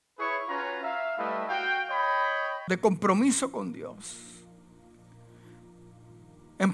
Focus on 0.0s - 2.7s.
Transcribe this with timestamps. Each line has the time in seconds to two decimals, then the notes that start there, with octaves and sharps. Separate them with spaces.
0.19 E4 G#4 B4 C#5 C#6
0.48 C#4 F4 F#4 B4 A#5
0.83 E5 F5
1.18 G3 A3 E4 B4 D#5
1.49 F#4 F5 G5
1.90 C#5 D#5 G5 B5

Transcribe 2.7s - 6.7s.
de compromiso con Dios. En